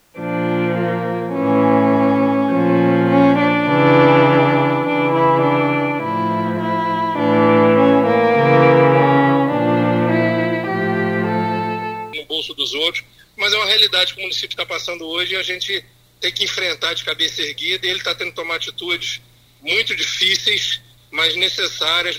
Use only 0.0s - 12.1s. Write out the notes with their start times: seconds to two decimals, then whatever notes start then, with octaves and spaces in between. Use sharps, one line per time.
0.19 A#2 F3 D4
0.78 A#3
1.36 A2 E3 C#4
2.53 A#2 F3
3.10 C#4
3.40 D4
3.68 C#3 E3
4.85 C#3 E3 D4
5.14 E4
5.43 D4
6.02 A2 F3 E4
6.60 E4
7.18 A2 E3 D4
7.77 C#4
8.06 A#3
8.35 C#3 E3
8.92 C#4
9.51 A#2 F3 D4
10.10 E4
10.67 A2 F3 G4
11.26 A4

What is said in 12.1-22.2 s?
no bolso dos outros, mas é uma realidade que o município está passando hoje e a gente tem que enfrentar de cabeça erguida e ele está tendo que tomar atitudes muito difíceis mas necessárias